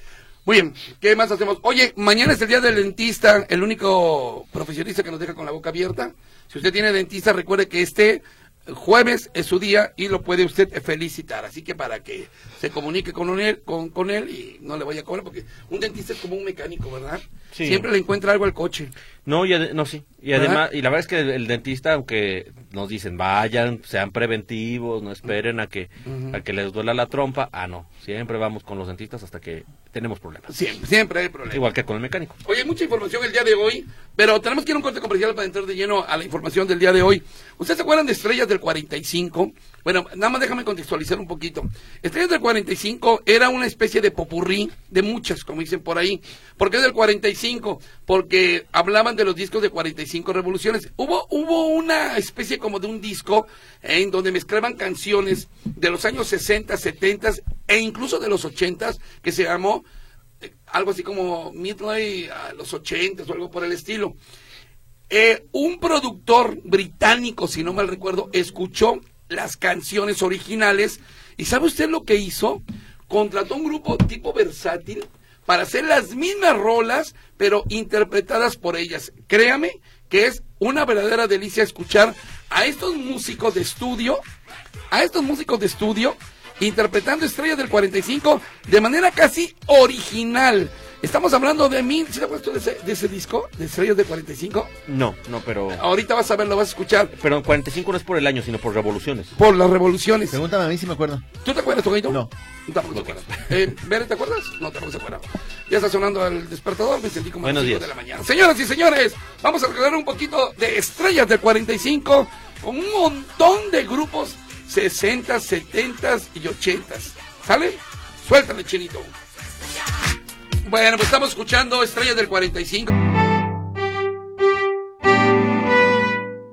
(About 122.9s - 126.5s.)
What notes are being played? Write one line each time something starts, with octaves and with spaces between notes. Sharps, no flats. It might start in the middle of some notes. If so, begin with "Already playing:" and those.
Already playing: G2 E3 G3 B3
A4
G4
G4
A2 G3 B3 D4 G4
B4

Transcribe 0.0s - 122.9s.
Muy bien, ¿qué más hacemos? Oye, mañana es el día del dentista, el único profesionista que nos deja con la boca abierta. Si usted tiene dentista, recuerde que este jueves es su día y lo puede usted felicitar. Así que para que se comunique con él, con, con él y no le vaya a cobrar, porque un dentista es como un mecánico, ¿verdad? Sí. Siempre le encuentra algo al coche. No, y no, sí. Y además, y la verdad es que el, el dentista, aunque nos dicen vayan, sean preventivos, no esperen a que, a que les duela la trompa. Ah, no. Siempre vamos con los dentistas hasta que tenemos problemas. Siempre, siempre hay problemas. Igual que con el mecánico. Oye, mucha información el día de hoy, pero tenemos que ir a un corte comercial para entrar de lleno a la información del día de hoy. ¿Ustedes se acuerdan de Estrellas del 45? Bueno, nada más déjame contextualizar un poquito. Estrellas del 45 era una especie de popurrí de muchas, como dicen por ahí. ¿Por qué del 45? Porque hablaban de los discos de 45 revoluciones. Hubo, hubo una especie como de un disco eh, en donde mezclaban canciones de los años 60, 70 e incluso de los 80 que se llamó eh, algo así como Midnight a los 80 o algo por el estilo. Eh, un productor británico, si no mal recuerdo, escuchó las canciones originales y ¿sabe usted lo que hizo? Contrató un grupo tipo versátil para hacer las mismas rolas, pero interpretadas por ellas. Créame que es una verdadera delicia escuchar a estos músicos de estudio, a estos músicos de estudio, interpretando Estrellas del 45 de manera casi original. Estamos hablando de mil, ¿sí te acuerdas tú de ese, de ese disco, de Estrellas del 45? No, no, pero... Ahorita vas a ver, lo vas a escuchar. Pero 45 no es por el año, sino por revoluciones. Por las revoluciones. Pregúntame a mí si me acuerdo. ¿Tú te acuerdas, Tocayo? No. Tampoco te acuerdas. Eh, ¿te acuerdas? No, tampoco se acuerda. Ya está sonando el despertador, me sentí como a las Buenos 5 días. de la mañana. Señoras y señores, vamos a recordar un poquito de estrellas del 45 con un montón de grupos 60, 70 y 80. ¿Sale? Suéltale, chinito. Bueno, pues estamos escuchando Estrellas del 45.